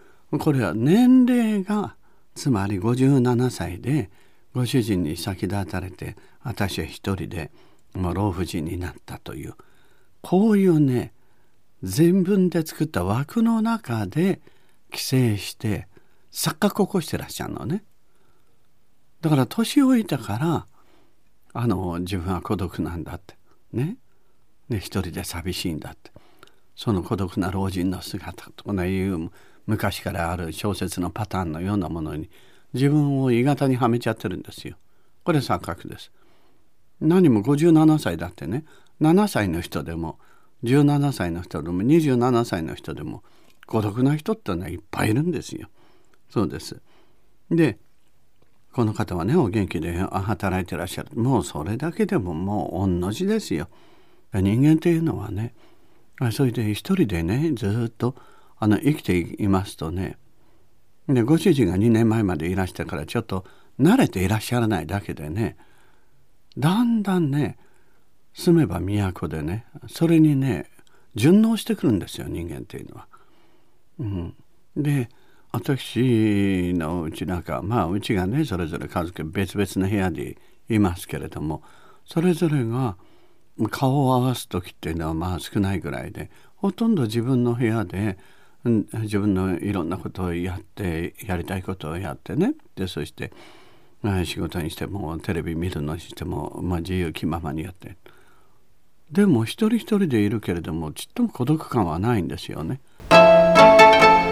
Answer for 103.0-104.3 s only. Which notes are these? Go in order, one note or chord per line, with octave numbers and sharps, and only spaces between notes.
F3 E4 E5
A3 C#4 E4 A4 A5
A4 A5
G5
F3 A4 A5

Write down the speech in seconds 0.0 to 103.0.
らこれは年齢が つまり57歳で ご主人に先立たれて私は一人でもう老婦人になったというこういうね全文で作った枠の中で寄生して錯覚を起こしてらっしゃるのね。だから年老いたからあの自分は孤独なんだってねね、一人で寂しいんだってその孤独な老人の姿とかいう昔からある小説のパターンのようなものに自分を鋳型にはめちゃってるんですよ。これ錯覚です。何も57歳だってね 7歳の人でも 17歳の人でも27歳の人でも 孤独な人ってのはいっぱいいるんですよ。そうです。でこの方はねお元気で働いてらっしゃるもうそれだけでももう同じですよ。人間っていうのはねそれで一人でねずっとあの生きていますとね でご主人が2年前までいらしたからちょっと 慣れていらっしゃらないだけでねだんだんね住めば都でねそれにね順応してくるんですよ人間っていうのは。うん、で私のうちなんかまあうちがねそれぞれ家族別々の部屋でいますけれどもそれぞれが顔を合わす時っていうのはまあ少ないぐらいでほとんど自分の部屋で自分のいろんなことをやってやりたいことをやってね。でそして仕事にしてもテレビ見るのにしても、まあ、自由気ままにやって。でも一人一人でいるけれどもちっとも孤独感はないんですよね。